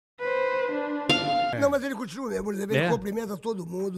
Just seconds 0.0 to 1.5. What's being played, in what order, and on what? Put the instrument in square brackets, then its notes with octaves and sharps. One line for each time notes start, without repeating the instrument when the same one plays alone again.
[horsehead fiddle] B4 C5
D4
[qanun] F5